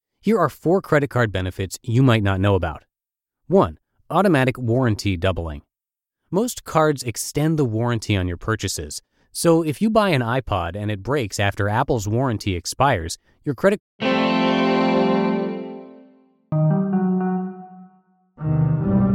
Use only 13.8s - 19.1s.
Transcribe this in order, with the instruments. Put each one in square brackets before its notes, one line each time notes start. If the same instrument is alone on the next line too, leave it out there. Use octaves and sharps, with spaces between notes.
[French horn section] F3 G3 [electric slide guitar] A3 [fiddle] C4
[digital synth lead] D#3
G3
F#3
F#3
[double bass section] E2 C3 D#3
F#1 B1 G#2 G3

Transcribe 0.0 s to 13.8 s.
Here are four credit card benefits you might not know about. 1. Automatic warranty doubling. Most cards extend the warranty on your purchases, so if you buy an iPod and it breaks after Apple's warranty expires, your credit